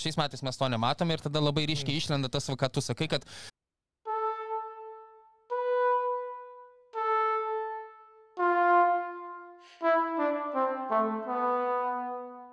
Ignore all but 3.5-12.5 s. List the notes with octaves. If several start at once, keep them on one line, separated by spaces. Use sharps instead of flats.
A4
B4
A4
F4
E4
D4
C4
A3
B3